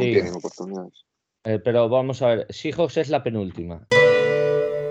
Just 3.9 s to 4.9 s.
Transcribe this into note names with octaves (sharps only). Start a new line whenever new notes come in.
D3 B4